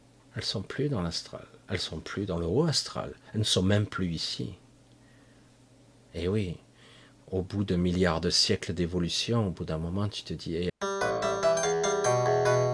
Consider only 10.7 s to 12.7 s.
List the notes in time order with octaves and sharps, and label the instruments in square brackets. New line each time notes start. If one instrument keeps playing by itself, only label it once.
[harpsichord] G3
A1 B4
G3 E5
E3 E5
G5
E2 F5
G3 F5
B2 G5
E2
B2 B4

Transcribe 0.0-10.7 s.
Elles sont plus dans l'astral. Elles sont plus dans le haut astral. Elles ne sont même plus ici. Et oui, au bout de milliards de siècles d'évolution, au bout d'un moment, tu te dis, et